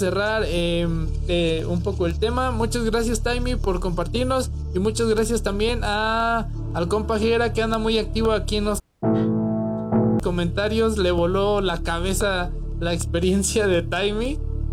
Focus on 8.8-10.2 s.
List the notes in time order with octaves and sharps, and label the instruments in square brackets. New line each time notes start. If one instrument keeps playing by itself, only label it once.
[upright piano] B1 A2 E3 A3
B1 A2 E3 A3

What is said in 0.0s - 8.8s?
cerrar em, eh, un poco el tema. Muchas gracias Taimi por compartirnos. Y muchas gracias también a, al compajera que anda muy activo aquí en los